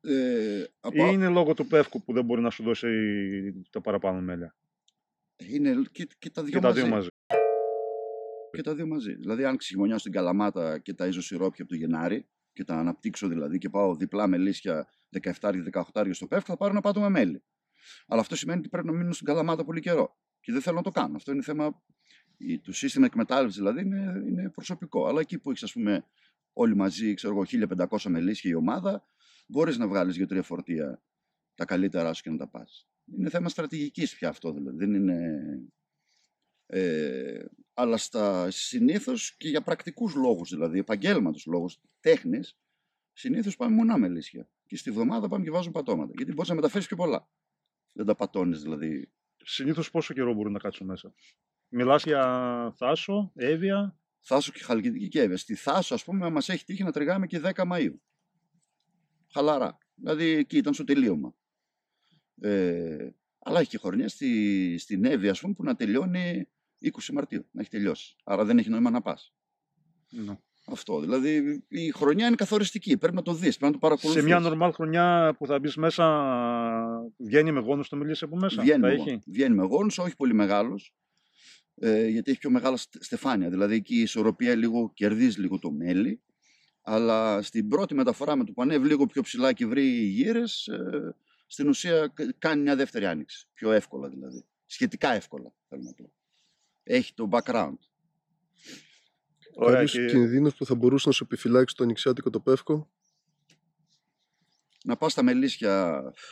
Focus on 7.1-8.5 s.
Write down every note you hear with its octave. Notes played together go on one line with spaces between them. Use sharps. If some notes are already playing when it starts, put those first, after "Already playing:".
A4 A#4 C#5 E5 F5